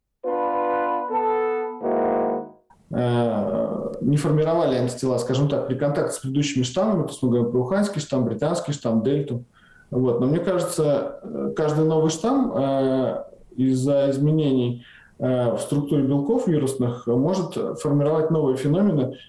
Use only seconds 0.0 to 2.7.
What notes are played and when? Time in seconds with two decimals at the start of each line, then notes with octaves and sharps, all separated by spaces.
0.24 B3 D4 F4 B4
1.10 B3 A4
1.82 G#2 D#3 A#3 E4 F#4 B4